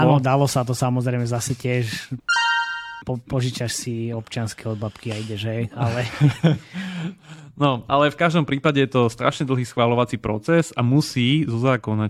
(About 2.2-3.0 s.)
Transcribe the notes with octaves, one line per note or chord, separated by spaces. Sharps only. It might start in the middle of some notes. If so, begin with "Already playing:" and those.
A#5 F6 G6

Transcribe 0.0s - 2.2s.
Áno, dalo sa to samozrejme zase tiež.